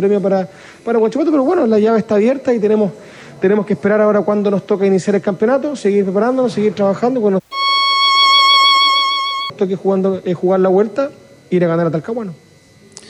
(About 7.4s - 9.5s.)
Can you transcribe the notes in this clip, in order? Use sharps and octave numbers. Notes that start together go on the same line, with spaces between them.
C#6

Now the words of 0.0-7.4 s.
premio para, para pero bueno, la llave está abierta y tenemos, tenemos que esperar ahora cuando nos toca iniciar el campeonato, seguir preparándonos, seguir trabajando, cuando